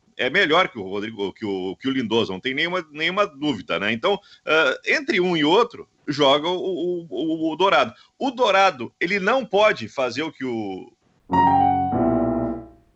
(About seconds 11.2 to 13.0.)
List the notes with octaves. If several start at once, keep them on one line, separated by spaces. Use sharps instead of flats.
F#2 C#3 F#3 A#5
G5
F#5
B1 A#2 G3 B3 E4